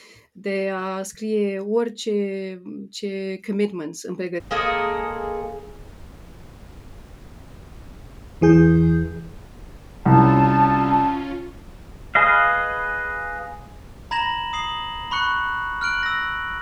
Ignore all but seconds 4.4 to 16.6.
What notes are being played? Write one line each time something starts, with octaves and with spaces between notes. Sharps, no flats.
G#3 A#3 G#4 A4
E2 E3 G#4 G6
C2 C#4 F4 A5
G#4 B4 D#5 F5
A#5 B5 G#6 A#6 E7 F#7
D#6 C7 F#7
B5 C#6 F#6 C#7
F6 F#6 D7 F#7
E6 A#6